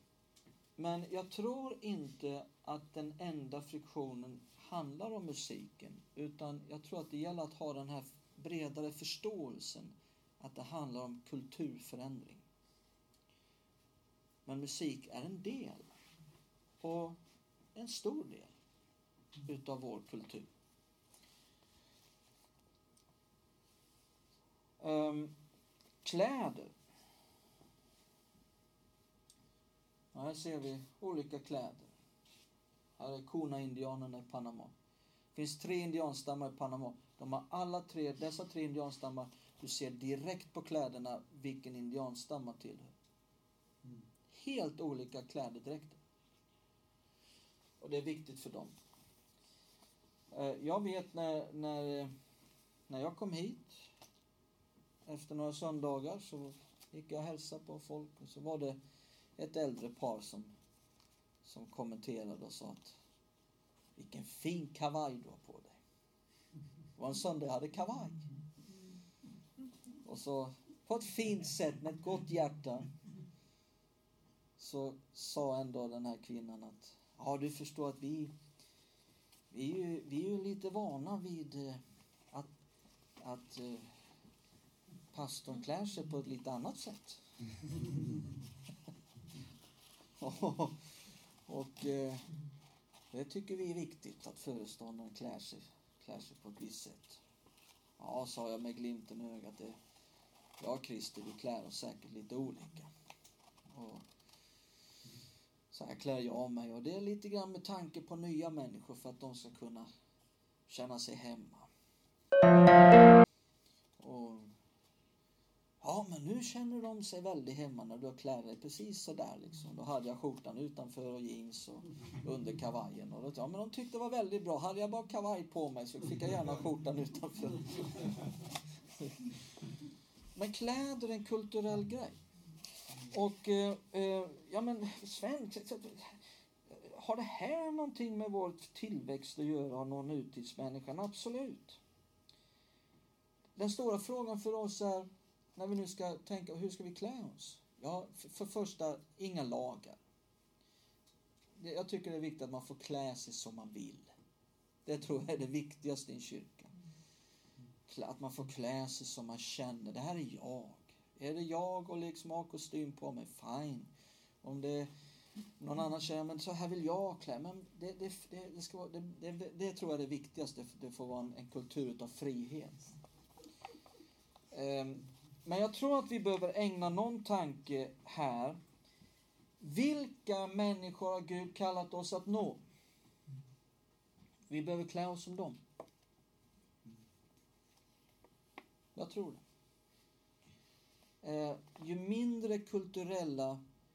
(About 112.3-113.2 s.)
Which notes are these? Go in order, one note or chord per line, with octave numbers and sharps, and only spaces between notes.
C#5
F3 E5
F3 F5
A#3 A#4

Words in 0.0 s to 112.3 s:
men jag tror inte att den enda friktionen handlar om musiken. Utan jag tror att det gäller att ha den här bredare förståelsen att det handlar om kulturförändring. Men musik är en del, och en stor del, utav vår kultur. Um, kläder. Ja, här ser vi olika kläder. Här är Kuna-indianerna i Panama. Det finns tre indianstammar i Panama. De har alla tre, dessa tre indianstammar, du ser direkt på kläderna vilken indianstam man tillhör. Mm. Helt olika klädedräkter. Och det är viktigt för dem. Eh, jag vet när, när, när jag kom hit, efter några söndagar, så gick jag och hälsade på folk och så var det ett äldre par som, som kommenterade och sa att vilken fin kavaj du har på dig. Det var en söndag jag hade kavaj. Och så på ett fint sätt med ett gott hjärta så sa ändå den här kvinnan att ja, du förstår att vi, vi, är, ju, vi är ju lite vana vid eh, att, att eh, pastorn klär sig på ett lite annat sätt. och, och eh, det tycker vi är viktigt, att föreståndaren klär sig, klär sig på ett visst sätt. Ja, sa jag med glimten i ögat. Det, jag och Christer, vi klär oss säkert lite olika. Och så här klär jag mig och det är lite grann med tanke på nya människor för att de ska kunna känna sig hemma.